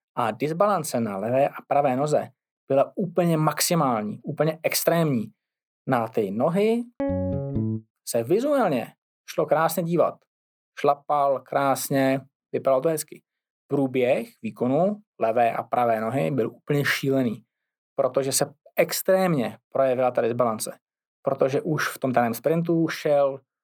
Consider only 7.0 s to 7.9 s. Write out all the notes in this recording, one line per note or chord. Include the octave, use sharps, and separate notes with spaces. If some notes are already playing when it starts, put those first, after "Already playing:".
Already playing: C#4
F#2
C#3
A2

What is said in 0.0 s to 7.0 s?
a disbalance na levé a pravé noze byla úplně maximální, úplně extrémní. Na ty nohy